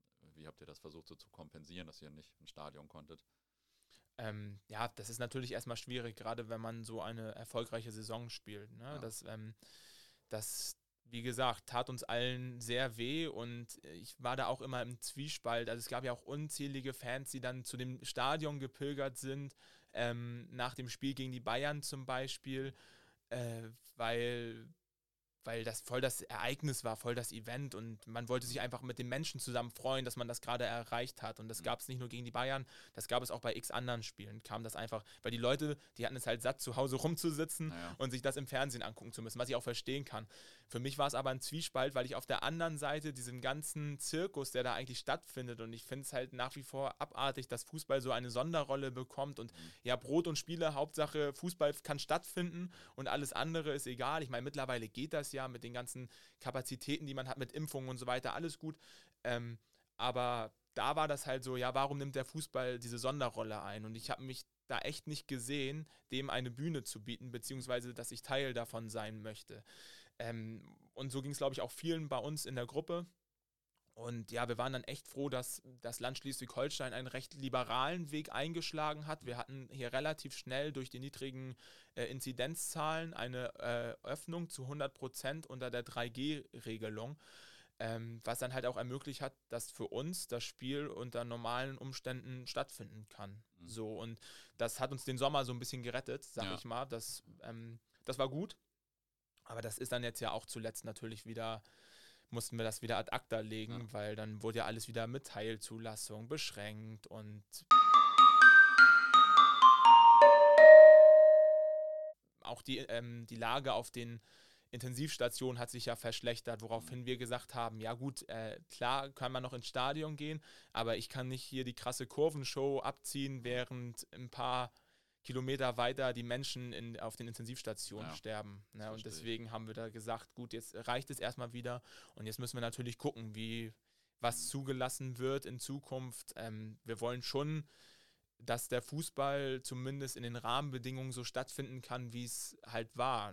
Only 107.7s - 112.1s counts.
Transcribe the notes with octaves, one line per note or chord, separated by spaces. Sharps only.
D#6
D6
D#6
G6
F6
D#6
D6
C6
A#5
D5
D#5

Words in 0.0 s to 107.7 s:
wie habt ihr das versucht so zu kompensieren, dass ihr nicht ins Stadion konntet? Ähm, ja, das ist natürlich erstmal schwierig, gerade wenn man so eine erfolgreiche Saison spielt. Ne? Ja. Das, ähm, das, wie gesagt, tat uns allen sehr weh und ich war da auch immer im Zwiespalt. Also es gab ja auch unzählige Fans, die dann zu dem Stadion gepilgert sind, ähm, nach dem Spiel gegen die Bayern zum Beispiel, äh, weil weil das voll das Ereignis war, voll das Event und man wollte sich einfach mit den Menschen zusammen freuen, dass man das gerade erreicht hat. Und das mhm. gab es nicht nur gegen die Bayern, das gab es auch bei x anderen Spielen. Kam das einfach, weil die Leute, die hatten es halt satt, zu Hause rumzusitzen naja. und sich das im Fernsehen angucken zu müssen, was ich auch verstehen kann. Für mich war es aber ein Zwiespalt, weil ich auf der anderen Seite diesen ganzen Zirkus, der da eigentlich stattfindet, und ich finde es halt nach wie vor abartig, dass Fußball so eine Sonderrolle bekommt und mhm. ja, Brot und Spiele, Hauptsache Fußball kann stattfinden und alles andere ist egal. Ich meine, mittlerweile geht das ja Jahr mit den ganzen Kapazitäten, die man hat, mit Impfungen und so weiter, alles gut. Ähm, aber da war das halt so, ja, warum nimmt der Fußball diese Sonderrolle ein? Und ich habe mich da echt nicht gesehen, dem eine Bühne zu bieten, beziehungsweise dass ich Teil davon sein möchte. Ähm, und so ging es, glaube ich, auch vielen bei uns in der Gruppe. Und ja, wir waren dann echt froh, dass das Land Schleswig-Holstein einen recht liberalen Weg eingeschlagen hat. Wir hatten hier relativ schnell durch die niedrigen äh, Inzidenzzahlen eine äh, Öffnung zu 100 Prozent unter der 3G-Regelung, ähm, was dann halt auch ermöglicht hat, dass für uns das Spiel unter normalen Umständen stattfinden kann. Mhm. So, und das hat uns den Sommer so ein bisschen gerettet, sag ja. ich mal. Das, ähm, das war gut. Aber das ist dann jetzt ja auch zuletzt natürlich wieder mussten wir das wieder ad acta legen, ja. weil dann wurde ja alles wieder mit Teilzulassung beschränkt und